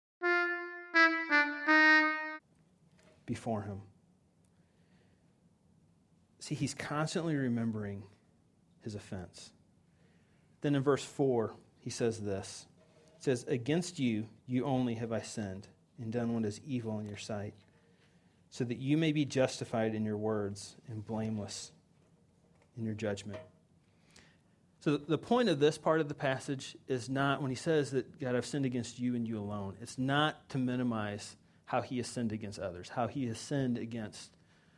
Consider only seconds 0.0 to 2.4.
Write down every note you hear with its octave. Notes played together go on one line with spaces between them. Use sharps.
F4
E4
D4
D#4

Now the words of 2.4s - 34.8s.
before him. See, he's constantly remembering his offense. Then in verse 4, he says this. He says, Against you, you only have I sinned and done what is evil in your sight, so that you may be justified in your words and blameless in your judgment. So, the point of this part of the passage is not when he says that, God, I've sinned against you and you alone, it's not to minimize how he has sinned against others, how he has sinned against